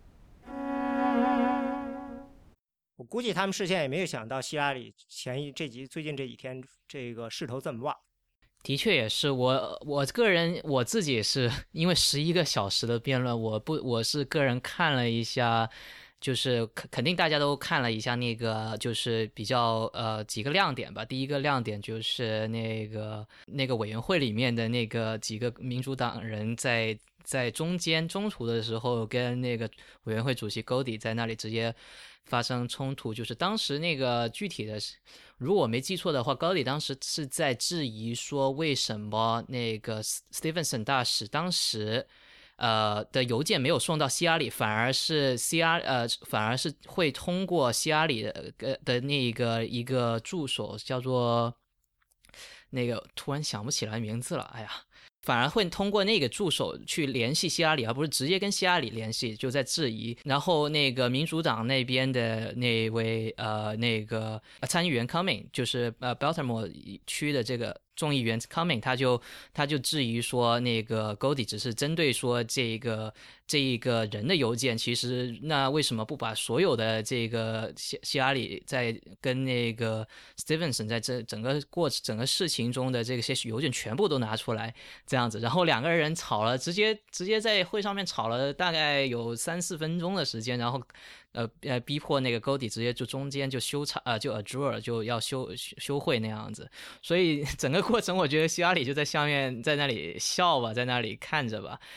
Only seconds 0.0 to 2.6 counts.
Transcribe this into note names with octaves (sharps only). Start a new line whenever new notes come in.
B3 C#4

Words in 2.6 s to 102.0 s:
我估计他们事先也没有想到希拉里前一这几最近这几天这个势头这么旺。的确也是，我我个人我自己也是因为十一个小时的辩论，我不我是个人看了一下。就是肯肯定大家都看了一下那个，就是比较呃几个亮点吧。第一个亮点就是那个那个委员会里面的那个几个民主党人在在中间中途的时候，跟那个委员会主席高迪在那里直接发生冲突。就是当时那个具体的，如果我没记错的话高迪当时是在质疑说，为什么那个 Stevenson 大使当时。呃的邮件没有送到希拉里，反而是希拉呃，反而是会通过希拉里的呃的那个一个助手，叫做那个突然想不起来名字了，哎呀，反而会通过那个助手去联系希拉里，而不是直接跟希拉里联系，就在质疑。然后那个民主党那边的那位呃那个参议员 Coming，就是呃 Baltimore 区的这个。众议员 Coming，他就 他就质疑说，那个 Goldie 只是针对说这个 这一个人的邮件，其实那为什么不把所有的这个希希拉里在跟那个 Stevenson 在这整个过整个事情中的这些邮件全部都拿出来 这样子？然后两个人吵了，直接直接在会上面吵了大概有三四分钟的时间，然后。呃呃，逼迫那个 Goldie 直接就中间就休场，呃，就 adjourn 就要休休会那样子，所以整个过程我觉得希拉里就在下面在那里笑吧，在那里看着吧。